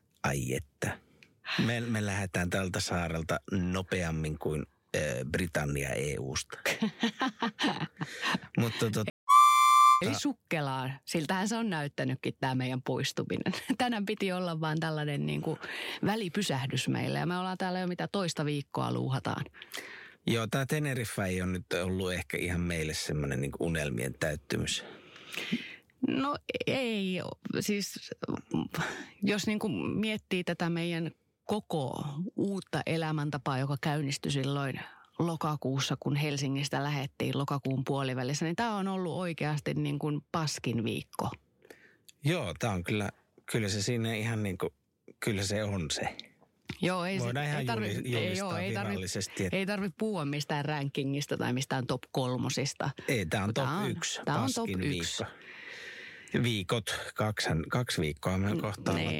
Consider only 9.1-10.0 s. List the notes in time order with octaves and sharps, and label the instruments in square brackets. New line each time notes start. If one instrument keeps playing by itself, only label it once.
[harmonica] C6 D6